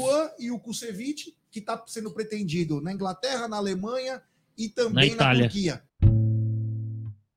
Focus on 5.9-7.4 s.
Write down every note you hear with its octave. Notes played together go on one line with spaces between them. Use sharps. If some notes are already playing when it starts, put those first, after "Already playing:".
A2 C4